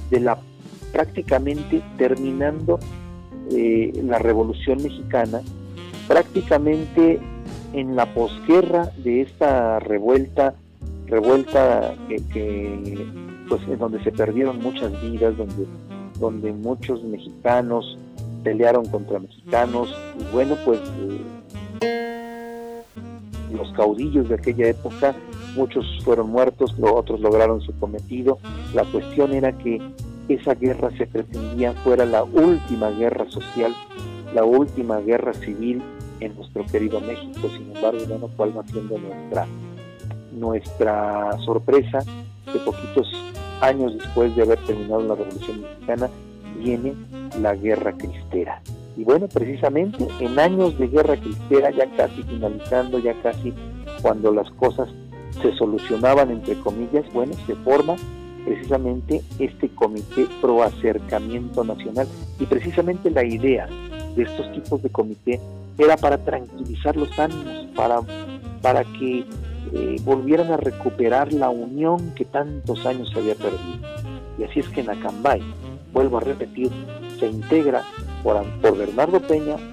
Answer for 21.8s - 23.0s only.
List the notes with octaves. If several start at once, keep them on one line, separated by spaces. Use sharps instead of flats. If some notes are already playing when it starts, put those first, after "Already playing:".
A#3